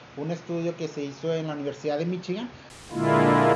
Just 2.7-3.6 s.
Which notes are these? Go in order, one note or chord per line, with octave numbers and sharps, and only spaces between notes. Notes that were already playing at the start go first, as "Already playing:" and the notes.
A#2 D3 G#3 A#3 E4 F4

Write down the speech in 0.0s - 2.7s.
un estudio que se hizo en la Universidad de Michigan,